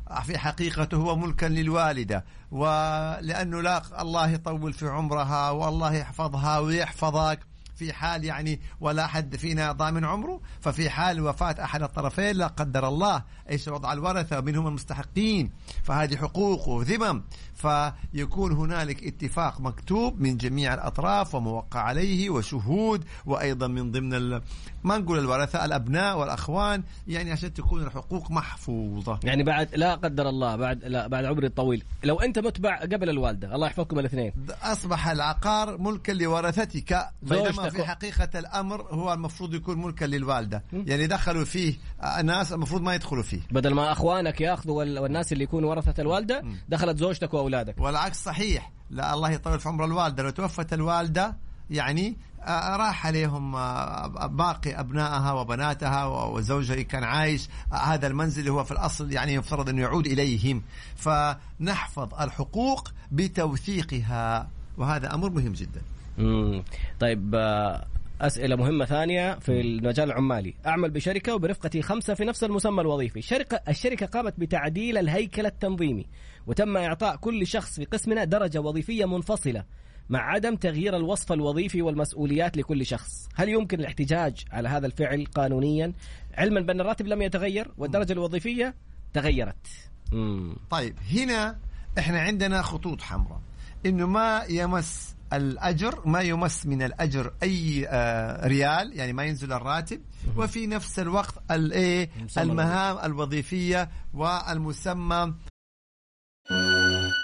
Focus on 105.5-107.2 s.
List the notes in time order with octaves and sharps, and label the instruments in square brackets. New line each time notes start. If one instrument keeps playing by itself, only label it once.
[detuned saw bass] F#2 [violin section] F#6